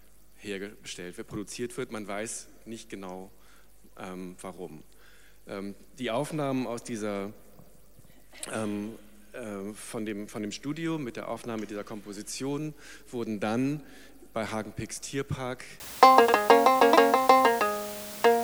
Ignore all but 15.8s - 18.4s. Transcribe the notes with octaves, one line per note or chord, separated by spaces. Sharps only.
C4
A#3
A#3
G#3
A#3 C#4
C4
A#3 C#4
E4
A#3 C#4
C4
C4
A#3
G#3
A#3